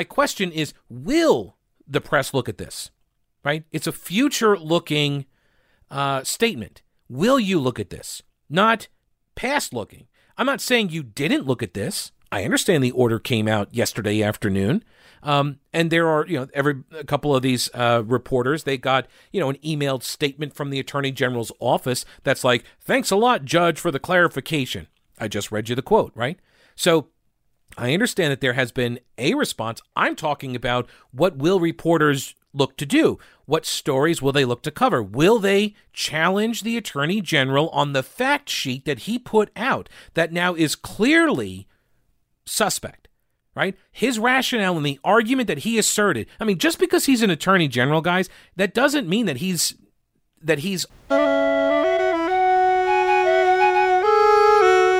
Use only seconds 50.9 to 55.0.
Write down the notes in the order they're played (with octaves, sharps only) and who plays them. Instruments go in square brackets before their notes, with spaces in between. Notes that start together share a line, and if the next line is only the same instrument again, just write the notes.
[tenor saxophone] C#4 [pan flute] E5
[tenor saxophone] D4
C#4
D4
F#4
F#4
E4
[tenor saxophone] F#4 [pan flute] F#5
[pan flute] G#5
G#5
E5
F#5
G#5
G#5
F#5
[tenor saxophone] G#4 [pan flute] A4
[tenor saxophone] F#4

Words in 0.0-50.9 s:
question is will the press look at this? Right? It's a future looking uh, statement. Will you look at this? Not past looking. I'm not saying you didn't look at this. I understand the order came out yesterday afternoon. Um, and there are, you know, every a couple of these uh, reporters, they got, you know, an emailed statement from the attorney general's office that's like, thanks a lot, judge, for the clarification. I just read you the quote, right? So I understand that there has been a response. I'm talking about what will reporters look to do? What stories will they look to cover? Will they challenge the attorney general on the fact sheet that he put out that now is clearly suspect? Right? His rationale and the argument that he asserted. I mean, just because he's an attorney general, guys, that doesn't mean that he's that he's